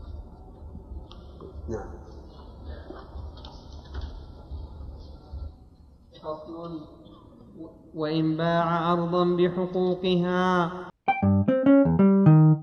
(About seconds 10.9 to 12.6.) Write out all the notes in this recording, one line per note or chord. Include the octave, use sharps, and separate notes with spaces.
G5
G2
C4
C#4
E2
G3
D#3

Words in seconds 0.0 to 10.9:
نعم فصل وإن باع أرضا بحقوقها